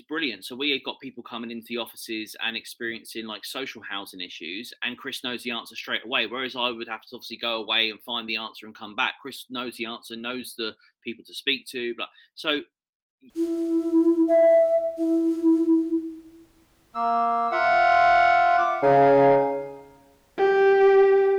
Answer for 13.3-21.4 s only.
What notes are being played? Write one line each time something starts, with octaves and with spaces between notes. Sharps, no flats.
E4
E5
E4
A#3 E6
F4 E5 F#5
D6
C#3 D#4 F5 G#5
G4